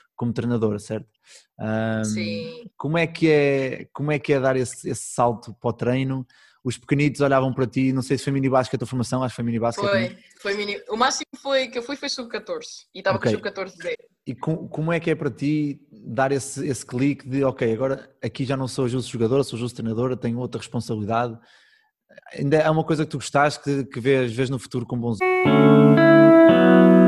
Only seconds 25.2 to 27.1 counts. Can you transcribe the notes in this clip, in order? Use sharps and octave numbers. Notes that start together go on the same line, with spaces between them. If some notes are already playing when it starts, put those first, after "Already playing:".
Already playing: F#4
D3 A3 C#4
E4
F#3 B3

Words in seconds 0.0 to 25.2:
como treinadora, certo? Ahm, Sim. como é que é, como é, que é dar esse, esse salto para o treino? Os pequenitos olhavam para ti, não sei se foi mini basquete a tua formação, acho que foi mini basquete. é? Foi, foi mini... O máximo foi que eu fui foi sub-14 e estava Ok. com sub-14 B. E com- como é que é para ti dar esse, esse clique de ok, agora aqui já não sou justo jogadora, sou justo treinadora, tenho outra responsabilidade. Ainda é uma coisa que tu gostaste, que, que vês, vês no futuro com bons